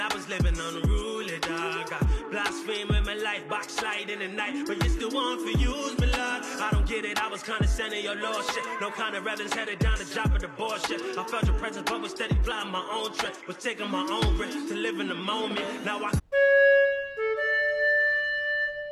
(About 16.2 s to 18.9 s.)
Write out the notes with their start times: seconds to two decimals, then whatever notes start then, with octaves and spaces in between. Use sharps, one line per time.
16.32 C#5
17.17 A4
17.36 D5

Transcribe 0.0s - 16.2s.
I was living unruly, dog. I blaspheming my life, backslide in the night. But you still want for use me, love. I don't get it, I was condescending your lordship. No kind of reverence headed down the job of the bullshit. I felt your presence, but was steady flying my own trip. Was taking my own risk to live in the moment. Now I